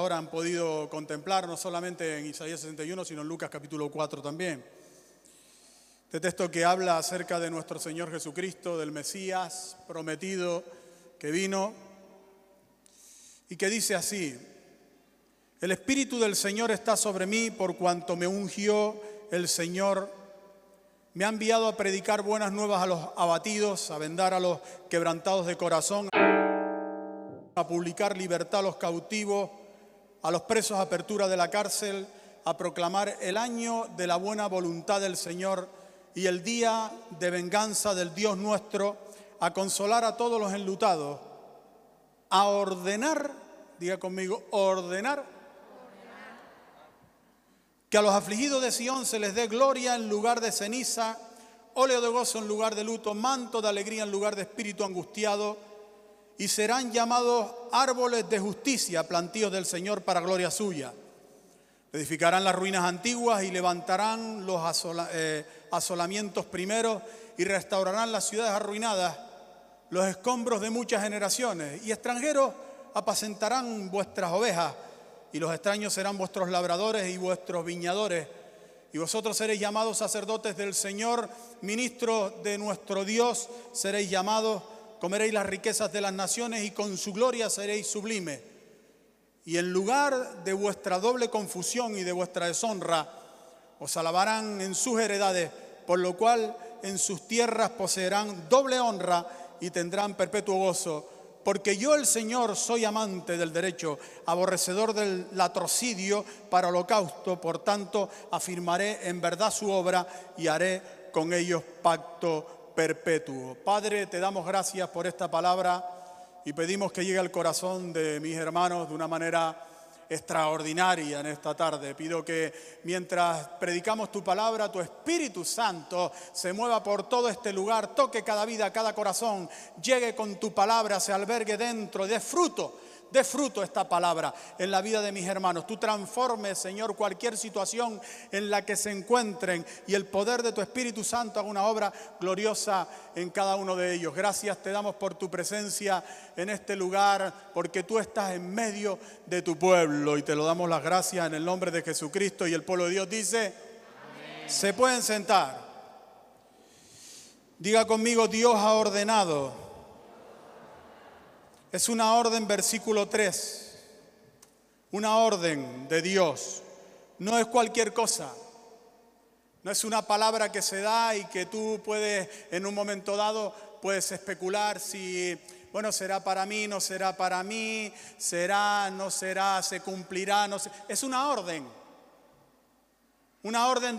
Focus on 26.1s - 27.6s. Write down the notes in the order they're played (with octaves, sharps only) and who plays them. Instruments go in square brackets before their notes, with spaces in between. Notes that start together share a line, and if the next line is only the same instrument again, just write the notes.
[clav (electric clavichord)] G3 D#4 E4 G#4 A4 F#5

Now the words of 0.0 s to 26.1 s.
ahora han podido contemplar, no solamente en Isaías 61, sino en Lucas capítulo 4 también. Este texto que habla acerca de nuestro Señor Jesucristo, del Mesías prometido que vino, y que dice así, el Espíritu del Señor está sobre mí por cuanto me ungió el Señor me ha enviado a predicar buenas nuevas a los abatidos, a vendar a los quebrantados de corazón,